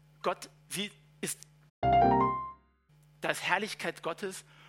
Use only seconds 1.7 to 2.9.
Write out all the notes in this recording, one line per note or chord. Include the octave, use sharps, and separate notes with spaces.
C2 F5
F5
C3 G3 A#3 G5
A#5
C6